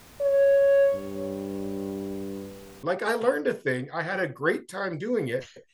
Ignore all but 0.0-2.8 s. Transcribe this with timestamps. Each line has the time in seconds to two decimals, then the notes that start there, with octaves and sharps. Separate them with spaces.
0.21 C#5
0.94 G2